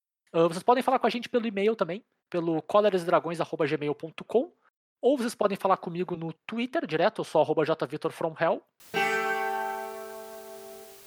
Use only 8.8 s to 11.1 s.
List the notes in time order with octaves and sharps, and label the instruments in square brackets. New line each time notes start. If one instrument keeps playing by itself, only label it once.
[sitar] A3 G4